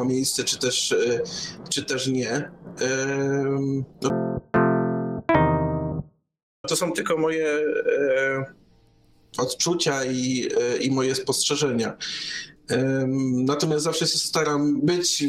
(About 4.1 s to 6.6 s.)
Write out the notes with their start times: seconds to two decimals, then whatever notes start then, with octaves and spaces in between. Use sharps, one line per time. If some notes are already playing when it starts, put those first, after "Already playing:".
Already playing: C3 F3 A3
4.54 C3 F3 A3
5.29 E4
5.34 E2 C3 D#3 D#4